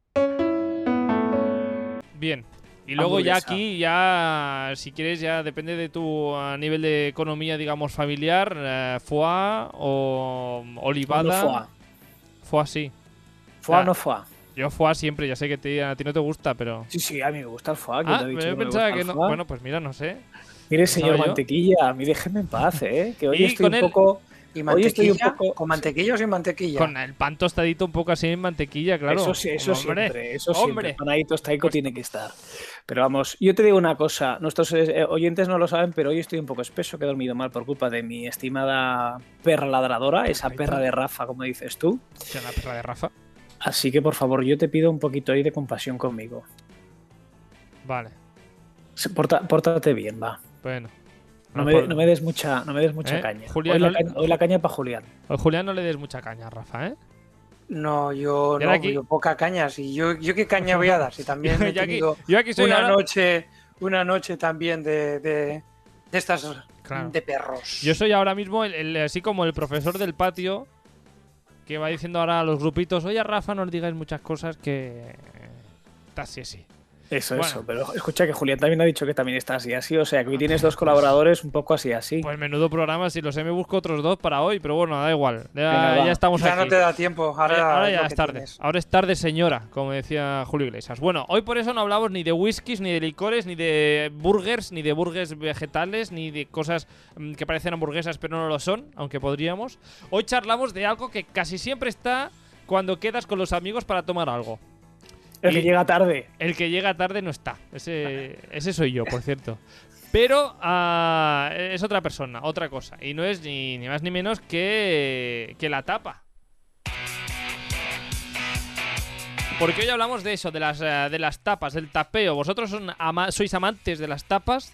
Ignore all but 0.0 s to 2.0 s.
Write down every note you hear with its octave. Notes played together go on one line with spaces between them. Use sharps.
C#4
E4
B3
A3
C#4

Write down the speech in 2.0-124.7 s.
Bien. Y luego ya aquí, ya, si quieres, ya depende de tu ah, nivel de economía, digamos, familiar, eh, foie o olivada. no foie. Foie sí. Foie Ah. no foie. Yo foie siempre, ya sé que te- a ti no te gusta, pero... Sí, sí, a mí me gusta el foie. ¿quién Ah, te dicho que pensaba que no. Bueno, pues mira, no sé. Mire, señor. Mantequilla, a mí déjeme en paz, ¿eh? Que hoy Y estoy un poco... ¿Y Hoy estoy un mantequilla? poco- ¿Con mantequilla o sin mantequilla? Con el pan tostadito un poco así en mantequilla, claro. Eso, sí, eso Hombre, siempre, eso hombre. siempre. Panadito tostaico tiene que estar. Pero vamos, yo te digo una cosa, nuestros eh, oyentes no lo saben, pero hoy estoy un poco espeso, que he dormido mal por culpa de mi estimada perra ladradora, esa perra de Rafa, como dices tú. Sea la perra de Rafa. Así que por favor, yo te pido un poquito ahí de compasión conmigo. Vale, porta- pórtate bien, va. bueno. No, No me, por- no me des mucha, no me des mucha ¿Eh? caña. Julián, hoy, la caña hoy la caña para Julián. Al Julián no le des mucha caña, Rafa, ¿eh? No, yo no, aquí- yo poca caña. Si yo, yo qué caña voy a dar. Si también he yo, aquí, tenido yo aquí soy una ahora- noche, una noche también de, de, de estas Claro. de perros. Yo soy ahora mismo el, el- así como el profesor del patio que va diciendo ahora a los grupitos, oye Rafa, no os digáis muchas cosas que... Está así, así. Eso, Bueno. eso. Pero escucha que Julián también ha dicho que también está así, así. O sea, que hoy tienes dos colaboradores un poco así, así. Pues menudo programa, si lo sé me busco otros dos para hoy, pero bueno, da igual. Ya, Venga, ya estamos Ya aquí. no te da tiempo. Ahora, ya es tarde. tienes. Ahora es tarde, señora, como decía Julio Iglesias. Bueno, hoy por eso no hablamos ni de whiskies, ni de licores, ni de burgers, ni de burgers vegetales, ni de cosas mm, que parecen hamburguesas pero no lo son, aunque podríamos. Hoy charlamos de algo que casi siempre está cuando quedas con los amigos para tomar algo. El que llega tarde. El que llega tarde no está. Ese, ese soy yo, por cierto. Pero ah, es otra persona, otra cosa. Y no es ni, ni más ni menos que, que la tapa. Porque hoy hablamos de eso, de las, eh, de las tapas, del tapeo. ¿Vosotros son ama- sois amantes de las tapas?